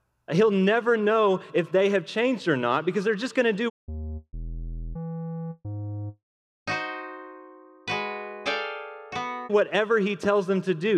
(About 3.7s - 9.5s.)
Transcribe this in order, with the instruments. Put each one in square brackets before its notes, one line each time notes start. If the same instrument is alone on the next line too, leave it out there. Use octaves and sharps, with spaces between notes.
[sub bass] D#2
E1
E3
G#2
[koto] D#4 F#4 C5
G#3 F#4 B4
G#4 A4 D5 F5 G5 G#5
B3 F#4